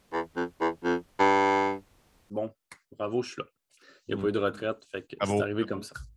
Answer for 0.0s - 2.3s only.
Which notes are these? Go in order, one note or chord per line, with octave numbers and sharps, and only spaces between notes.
E2
F2
E2
F2
G2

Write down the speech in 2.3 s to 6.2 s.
Bon, bravo, je suis là. Il n'y a pas eu de retraite. Fait que c'est arrivé comme ça.